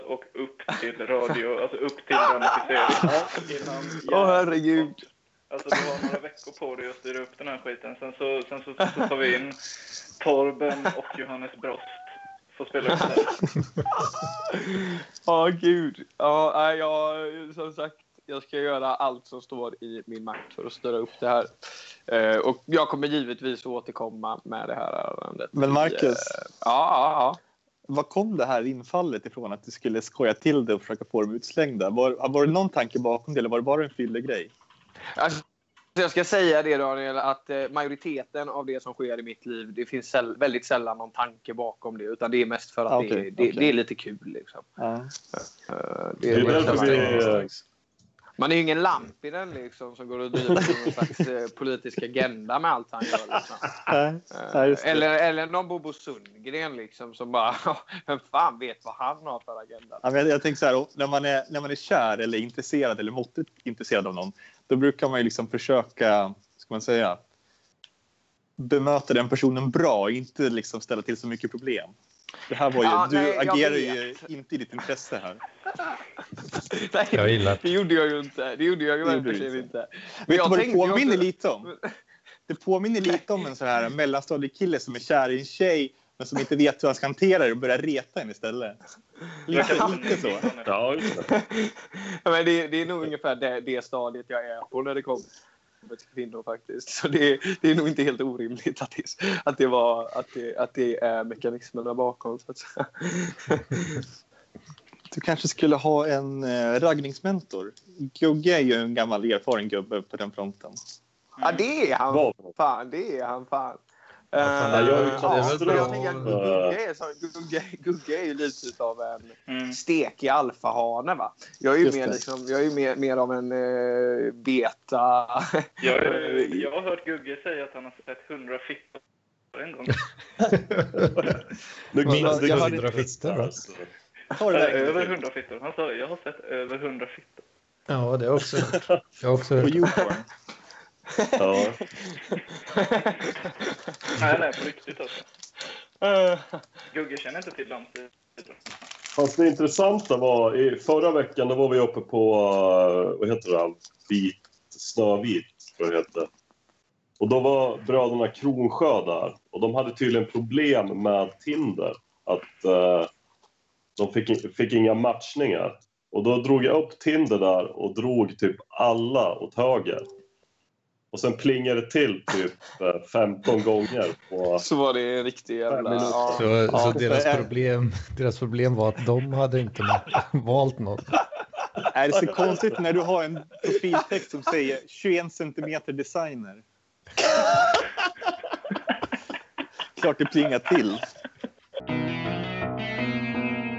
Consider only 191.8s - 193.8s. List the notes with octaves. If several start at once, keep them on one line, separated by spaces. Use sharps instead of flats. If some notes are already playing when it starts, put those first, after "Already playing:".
Already playing: B1
B2 D#3
E3
B1 F3
F#3
B1
A3
B2 A#3
B2